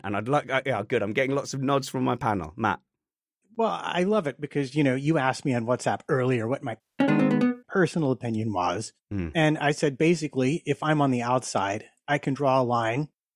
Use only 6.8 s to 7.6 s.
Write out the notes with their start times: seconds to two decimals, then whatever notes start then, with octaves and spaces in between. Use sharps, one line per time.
7.00 C#4
7.08 D#3 G#3 B3 D4
7.19 C4
7.31 B3
7.41 B3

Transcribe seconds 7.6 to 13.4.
personal opinion was. Mm. And I said, basically, if I'm on the outside, I can draw a line